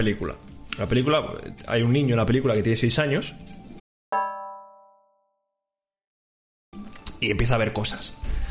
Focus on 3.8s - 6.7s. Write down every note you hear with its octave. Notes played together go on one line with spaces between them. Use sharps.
D5 D#5 G5 B5 C#6 E6